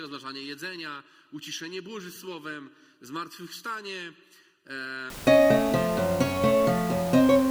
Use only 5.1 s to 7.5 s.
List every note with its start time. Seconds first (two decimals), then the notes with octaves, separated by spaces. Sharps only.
5.27 C#4 D#5
5.50 A3
5.74 F3
5.97 F#2
6.20 C#4 C#5
6.43 A3
6.67 F3
6.90 F#2
7.13 C4 D#5
7.29 C#5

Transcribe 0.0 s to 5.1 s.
rozmnażanie jedzenia, uciszenie burzy słowem, zmartwychwstanie,